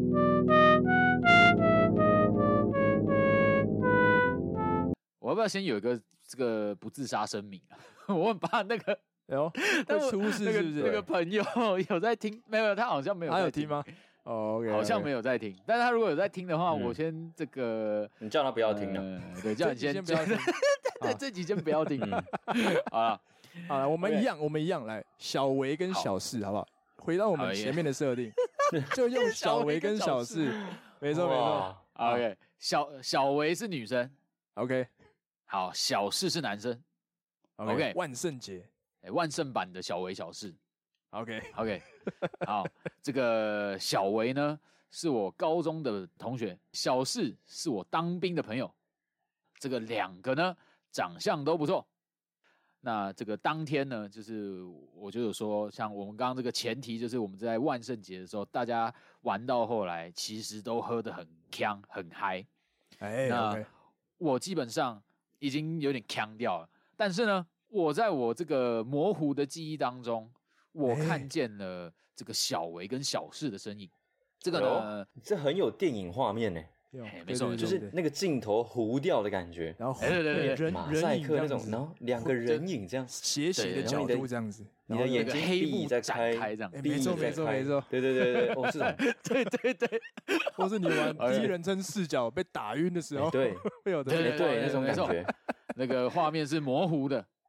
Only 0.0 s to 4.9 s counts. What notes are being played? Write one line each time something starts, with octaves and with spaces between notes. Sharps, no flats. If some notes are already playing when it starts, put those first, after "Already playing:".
Already playing: E2 B2 F#3
D5
D#5
F#5
A#1 G#2 F3 F5
E5
D#5
D5
A1 G#2 D#3 C#5
C#5
B4
G1 F2 C3
A4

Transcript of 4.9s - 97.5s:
我要不要先有一个这个不自杀声明啊？我很怕那个，哎呦，会出事是不是？那个朋友有在听没有？他好像没有，他有听吗？哦，OK，好像没有在听。但是他如果有在听的话，我先这个，你叫他不要听了，对，叫你先不要听。对，这集先不要听。好了，好了，我们一样，我们一样来小维跟小四，好不好？回到我们前面的设定，就用小维跟小四，没错没错。OK，小小维是女生，OK。好，小四是男生，OK，万圣节，哎，万圣版的小维小事。OK OK，好，这个小维呢是我高中的同学，小四是我当兵的朋友。这个两个呢长相都不错。那这个当天呢，就是我就有说，像我们刚刚这个前提，就是我们在万圣节的时候，大家玩到后来，其实都喝得很呛很嗨。哎，那我基本上已经有点呛掉了，但是呢，我在我这个模糊的记忆当中，我看见了这个小维跟小四的身影。这个呢，哦、这很有电影画面呢。哎，没错，就是那个镜头糊掉的感觉，然后对对对，人马赛克那种，然后两个人影这样斜斜的角度这样子，你的眼睛黑幕在开这样，没错没错没错，对对对对，哦是，对对对，或是你玩第一人称视角被打晕的时候， 对，会有的，对对那种感觉，那个画面是模糊的，